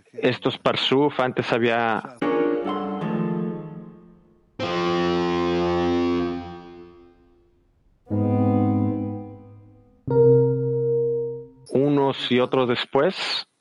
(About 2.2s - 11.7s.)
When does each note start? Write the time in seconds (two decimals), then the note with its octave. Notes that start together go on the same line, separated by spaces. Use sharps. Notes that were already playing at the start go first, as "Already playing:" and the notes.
2.22 C#4 D4 F4 G#4 A#4 C#5
2.64 G2 A4 F#5 C6
3.01 D#3 F3 G#3 A3
4.60 F3 C4
8.10 G#2 G#3 B3 C4 D#4
10.08 C3 A#4